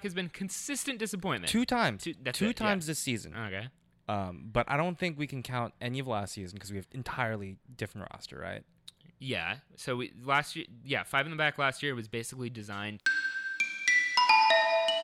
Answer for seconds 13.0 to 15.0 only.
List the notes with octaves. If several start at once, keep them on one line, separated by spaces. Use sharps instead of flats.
G6
D7
B6
B5
A5
E5
F#7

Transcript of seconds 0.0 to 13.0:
has been consistent disappointment. two times. Two- that's two it, yeah. times this season. Okay. Um, but I don't think we can count any of last season because we have entirely different roster, right? Yeah. So we last year, yeah, five in the back last year was basically designed